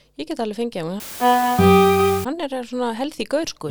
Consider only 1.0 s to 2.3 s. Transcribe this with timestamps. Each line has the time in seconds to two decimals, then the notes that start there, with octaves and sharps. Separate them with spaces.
1.21 B3
1.59 F#2 G4 D#6